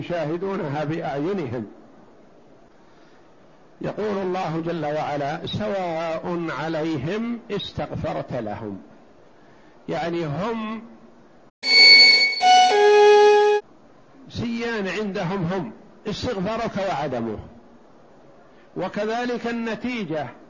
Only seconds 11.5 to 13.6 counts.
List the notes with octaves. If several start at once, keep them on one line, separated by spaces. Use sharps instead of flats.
C#7
F#5
G#4